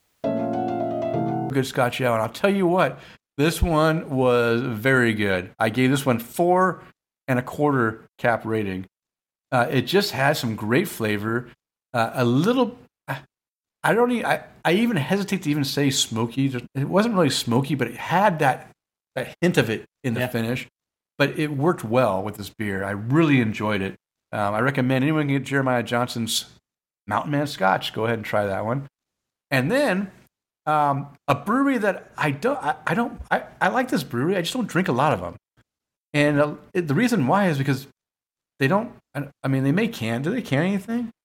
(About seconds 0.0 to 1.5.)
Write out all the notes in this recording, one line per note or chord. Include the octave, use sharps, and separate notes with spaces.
A#2 F3 A3 C#4 E5
F5
F#5
F5
E5
D#5
E5
C3 E3 A3 F5
F#5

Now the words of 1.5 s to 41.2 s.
good Scotch Ale. And I'll tell you what, this one was very good. I gave this one four and a quarter cap rating. Uh, it just has some great flavor. Uh, a little, I don't even, I, I even hesitate to even say smoky. It wasn't really smoky, but it had that, that hint of it in the Yeah. finish. But it worked well with this beer. I really enjoyed it. Um, I recommend anyone get Jeremiah Johnson's Mountain Man Scotch. Go ahead and try that one. And then um, a brewery that I don't, I, I don't, I, I like this brewery. I just don't drink a lot of them. And uh, it, the reason why is because they don't. I, I mean, they make can. Do they can anything?